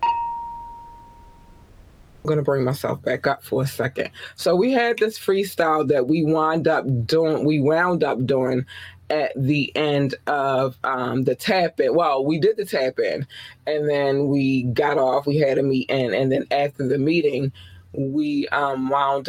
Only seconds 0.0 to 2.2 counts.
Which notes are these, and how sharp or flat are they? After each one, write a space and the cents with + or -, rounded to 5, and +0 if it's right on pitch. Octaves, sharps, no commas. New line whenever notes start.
A#5 +5